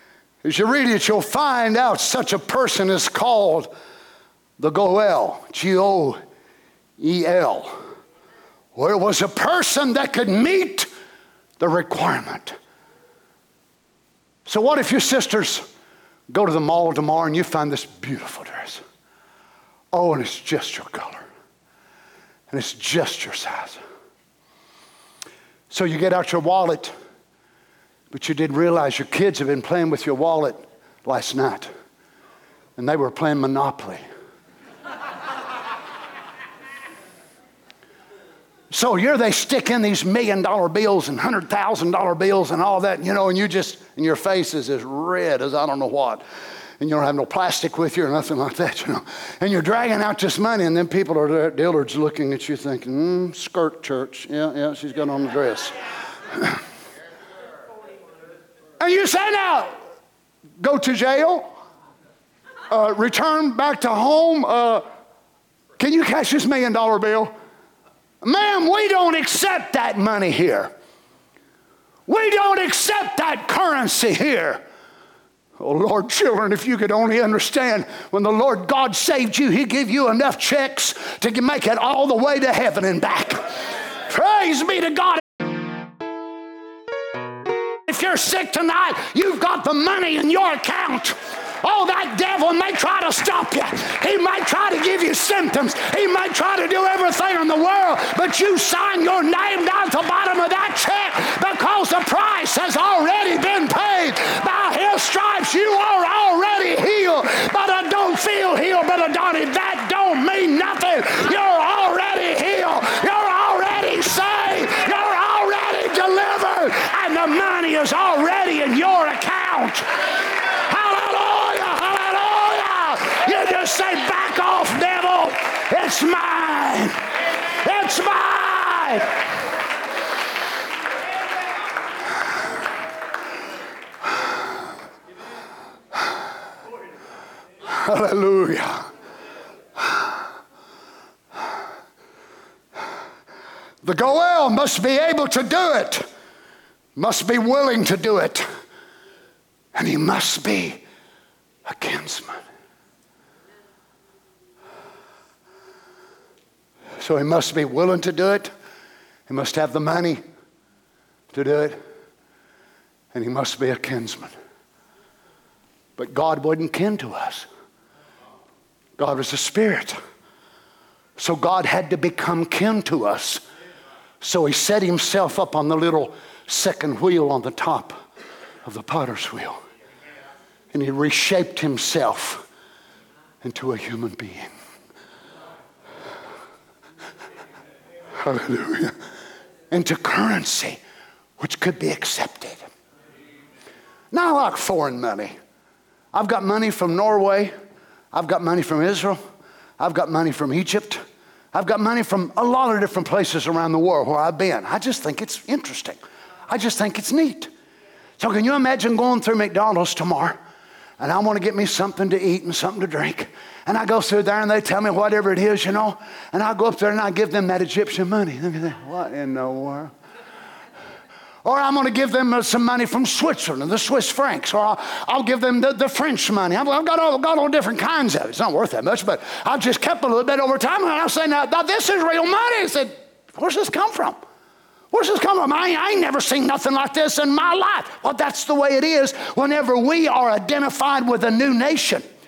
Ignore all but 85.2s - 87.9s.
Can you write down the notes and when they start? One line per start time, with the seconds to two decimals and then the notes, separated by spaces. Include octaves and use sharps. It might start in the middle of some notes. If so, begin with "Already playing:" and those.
85.40 D#3 F3 A#3
86.00 E4 A4
86.88 A#4 C#5
87.14 B2
87.46 F#4 G#4 A#4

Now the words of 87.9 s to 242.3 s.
If you're sick tonight, you've got the money in your account. Oh, that devil may try to stop you. He might try to give you symptoms. He might try to do everything in the world, but you sign your name down at the bottom of that check because the price has already been paid. By his stripes, you are already healed. But I don't feel healed, Brother Donnie. That don't mean nothing. You're already healed. You're already saved. You're already delivered. And the money is already in your account. Just say, Back off, devil. It's mine. It's mine. Hallelujah. The Goel must be able to do it, must be willing to do it, and he must be a kinsman. So he must be willing to do it, he must have the money to do it, and he must be a kinsman. But God wasn't kin to us. God was a spirit. So God had to become kin to us. So he set himself up on the little second wheel on the top of the potter's wheel. And he reshaped himself into a human being. Hallelujah. Into currency which could be accepted. Not like foreign money. I've got money from Norway. I've got money from Israel. I've got money from Egypt. I've got money from a lot of different places around the world where I've been. I just think it's interesting. I just think it's neat. So, can you imagine going through McDonald's tomorrow and I want to get me something to eat and something to drink? And I go through there and they tell me whatever it is, you know, and I go up there and I give them that Egyptian money. What in the world? Or I'm going to give them uh, some money from Switzerland, the Swiss francs. Or I'll, I'll give them the, the, French money. I've, I've got, all, got all different kinds of it. It's not worth that much, but I've just kept a little bit over time. And I say, now, now this is real money. I said, where's this come from? Where's this coming from? I, I ain't never seen nothing like this in my life. Well, that's the way it is whenever we are identified with a new nation.